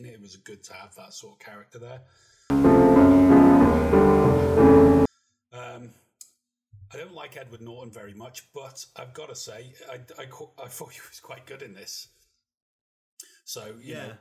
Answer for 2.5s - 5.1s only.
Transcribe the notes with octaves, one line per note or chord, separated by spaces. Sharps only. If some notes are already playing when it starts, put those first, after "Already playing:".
Already playing: C#2
C3 F3 A3 C4
F#2
C#3 F3 G#3 B3
D#2
D3 G3
F1
F2 C#3 E3 A3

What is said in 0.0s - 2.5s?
it. It was good to have that sort of character there.